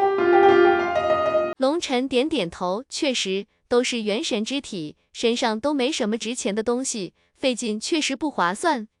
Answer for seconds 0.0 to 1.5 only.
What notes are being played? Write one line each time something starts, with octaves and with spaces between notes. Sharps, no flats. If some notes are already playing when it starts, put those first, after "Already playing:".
Already playing: G4
F4
G4
G4
F4
G4
F5
D#5
D#5
D#5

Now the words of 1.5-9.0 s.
龙尘点点头，确实都是元神之体，身上都没什么值钱的东西，费劲确实不划算。